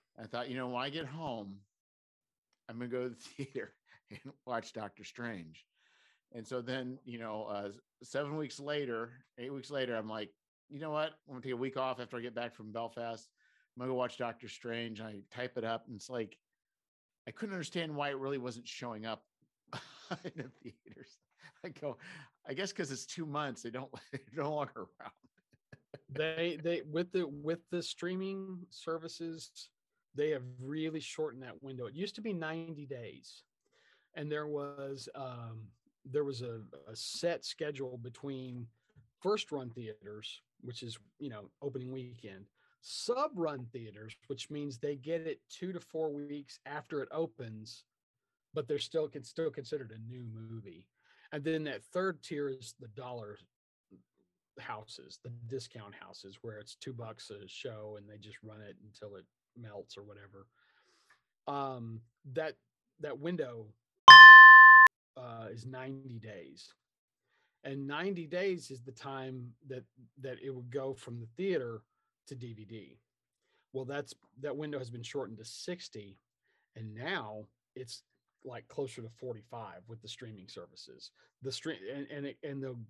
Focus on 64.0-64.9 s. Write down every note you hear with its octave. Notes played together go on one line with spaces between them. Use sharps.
C6 A6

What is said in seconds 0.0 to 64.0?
I thought, you know, when I get home, I'm gonna go to the theater and watch Doctor Strange. And so then, you know, uh, seven weeks later, eight weeks later, I'm like, you know what? I'm gonna take a week off after I get back from Belfast. I'm gonna go watch Doctor Strange. I type it up, and it's like I couldn't understand why it really wasn't showing up in the theaters. I go, I guess because it's two months, they don't they're no longer around. they they with the with the streaming services, they have really shortened that window. It used to be 90 days, and there was um, there was a, a set schedule between first run theaters, which is you know opening weekend, sub run theaters, which means they get it two to four weeks after it opens but they're still can still considered a new movie. And then that third tier is the dollar houses, the discount houses, where it's two bucks a show and they just run it until it melts or whatever. Um, that that window